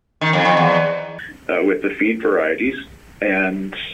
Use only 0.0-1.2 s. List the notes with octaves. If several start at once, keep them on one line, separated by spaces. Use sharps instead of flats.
D#3
F2
F2
E2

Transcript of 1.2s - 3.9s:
uh, with the feed varieties, and